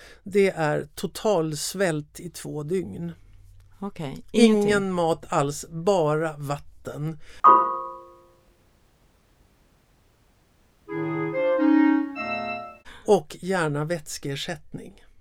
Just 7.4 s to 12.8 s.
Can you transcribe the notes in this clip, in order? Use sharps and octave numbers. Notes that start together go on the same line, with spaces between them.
F4 A#4 C5 B5 C#6 D#6
A2 C3 D#3 D4 E4 G#4
D4 F4 C5
C#4 D#4
E2 A#2 A3 D#5 F5 E6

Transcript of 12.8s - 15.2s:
och gärna vätskeersättning.